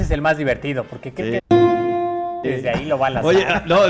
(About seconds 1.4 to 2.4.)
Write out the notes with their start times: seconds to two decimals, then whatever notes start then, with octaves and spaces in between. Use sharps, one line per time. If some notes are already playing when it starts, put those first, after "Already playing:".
1.51 F4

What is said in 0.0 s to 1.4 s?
es el más divertido, porque creo que